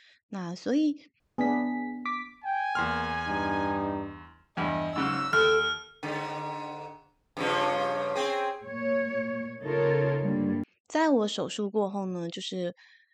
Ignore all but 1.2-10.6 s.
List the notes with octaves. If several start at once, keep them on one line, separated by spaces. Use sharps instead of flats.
B3 D4 G#4 B6
D6 B6
G5 G#5
E2 A#3 C6 F6
G2 D#4
E2 G2 D#5
G#2 C#3 F#3 E6
D#2 A4 F6
G#2 D3
G2 C#3 F3
C4 G#4
A#2 C#5
C#3 D#4 F4 A4 A#4 C#5
G2 D3 G3 A#3